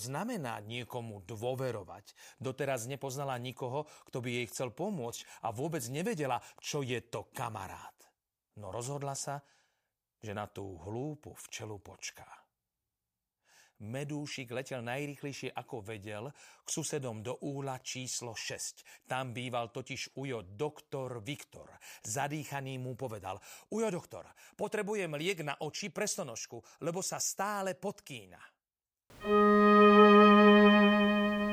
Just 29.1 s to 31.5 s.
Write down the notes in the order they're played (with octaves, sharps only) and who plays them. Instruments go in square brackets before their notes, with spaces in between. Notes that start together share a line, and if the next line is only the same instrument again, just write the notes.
[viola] G#3 D#5 [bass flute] G#4